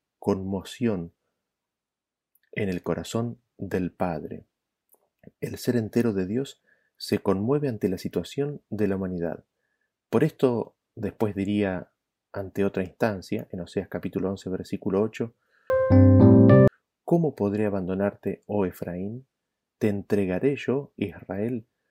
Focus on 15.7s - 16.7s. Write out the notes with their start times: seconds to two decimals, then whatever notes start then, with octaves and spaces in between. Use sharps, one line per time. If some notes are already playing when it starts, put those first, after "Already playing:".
Already playing: C5
15.90 G2 G3 C4
16.20 A2 G3 C4
16.50 C3 G3 D5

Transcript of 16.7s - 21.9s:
¿Cómo podré abandonarte, oh Efraín? ¿Te entregaré yo, Israel?